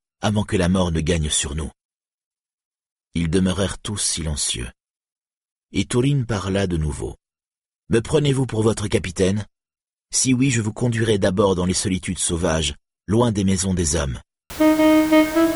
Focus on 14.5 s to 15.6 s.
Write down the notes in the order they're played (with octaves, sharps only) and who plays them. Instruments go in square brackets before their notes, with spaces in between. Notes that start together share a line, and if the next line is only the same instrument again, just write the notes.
[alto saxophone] D#4
D#4
D#4
E4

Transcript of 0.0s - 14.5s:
avant que la mort ne gagne sur nous? Ils demeurèrent tous silencieux et Tourine parla de nouveau. Me prenez-vous pour votre capitaine? Si oui, je vous conduirai d'abord dans les solitudes sauvages, loin des maisons des hommes.